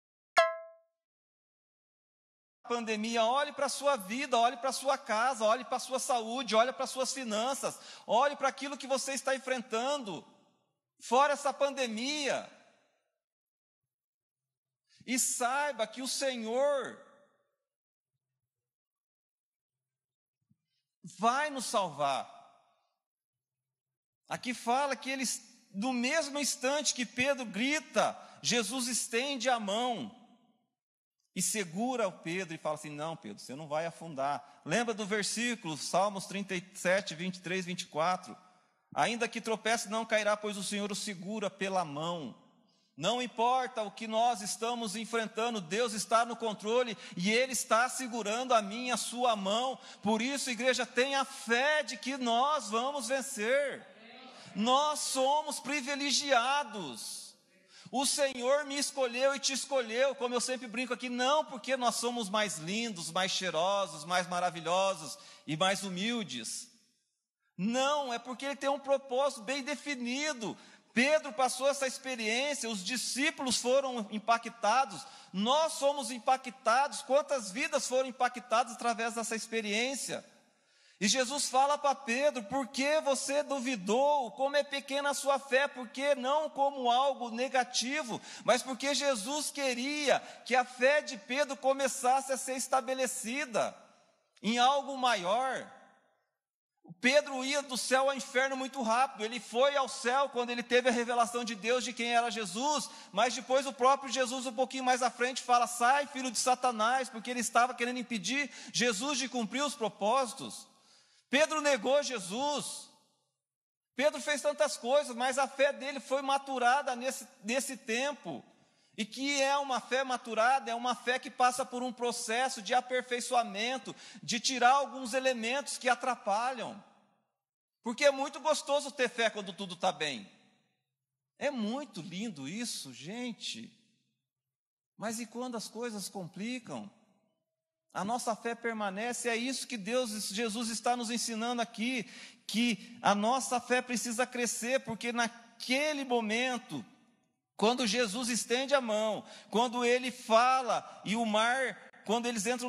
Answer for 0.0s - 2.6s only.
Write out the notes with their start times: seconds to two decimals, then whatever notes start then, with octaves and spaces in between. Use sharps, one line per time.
0.37 E5 C6 E6 G#6 C7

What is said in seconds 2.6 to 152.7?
pandemia, olhe para a sua vida, olhe para a sua casa, olhe para a sua saúde, olhe para as suas finanças, olhe para aquilo que você está enfrentando, fora essa pandemia, e saiba que o Senhor vai nos salvar. Aqui fala que eles, no mesmo instante que Pedro grita, Jesus estende a mão e segura o Pedro e fala assim: Não, Pedro, você não vai afundar. Lembra do versículo, Salmos 37, 23, 24? Ainda que tropece, não cairá, pois o Senhor o segura pela mão. Não importa o que nós estamos enfrentando, Deus está no controle e Ele está segurando a minha, a sua mão. Por isso, igreja, tenha fé de que nós vamos vencer. Nós somos privilegiados. O Senhor me escolheu e te escolheu, como eu sempre brinco aqui, não porque nós somos mais lindos, mais cheirosos, mais maravilhosos e mais humildes. Não, é porque Ele tem um propósito bem definido. Pedro passou essa experiência, os discípulos foram impactados, nós somos impactados, quantas vidas foram impactadas através dessa experiência? E Jesus fala para Pedro: por que você duvidou? Como é pequena a sua fé? Porque não como algo negativo, mas porque Jesus queria que a fé de Pedro começasse a ser estabelecida em algo maior. Pedro ia do céu ao inferno muito rápido. Ele foi ao céu quando ele teve a revelação de Deus de quem era Jesus, mas depois o próprio Jesus, um pouquinho mais à frente, fala: sai, filho de Satanás, porque ele estava querendo impedir Jesus de cumprir os propósitos. Pedro negou Jesus. Pedro fez tantas coisas, mas a fé dele foi maturada nesse, nesse tempo. E que é uma fé maturada, é uma fé que passa por um processo de aperfeiçoamento, de tirar alguns elementos que atrapalham. Porque é muito gostoso ter fé quando tudo está bem. É muito lindo isso, gente. Mas e quando as coisas complicam? A nossa fé permanece, é isso que Deus, Jesus está nos ensinando aqui, que a nossa fé precisa crescer, porque naquele momento quando Jesus estende a mão, quando ele fala e o mar, quando eles entram